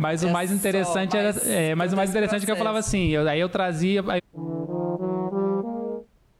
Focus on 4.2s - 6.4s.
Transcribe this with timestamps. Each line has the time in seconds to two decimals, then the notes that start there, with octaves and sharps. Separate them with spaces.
4.35 D3 E3
4.66 D#3 F3
4.98 E3 F#3
5.30 F3 G3
5.62 G#3 A#3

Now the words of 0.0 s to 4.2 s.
Mas o É mais só interessante mais era. É, mas o mais interessante é que eu falava assim, eu- aí eu trazia, aí